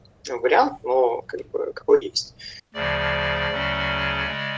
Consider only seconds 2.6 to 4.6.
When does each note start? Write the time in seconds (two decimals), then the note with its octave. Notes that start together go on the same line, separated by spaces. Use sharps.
2.74 D2 C#3 F3 D5
3.50 D2 C#3 F#3 C#4
4.26 C#3 G#3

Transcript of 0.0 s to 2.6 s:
вариант, но как бы какой есть.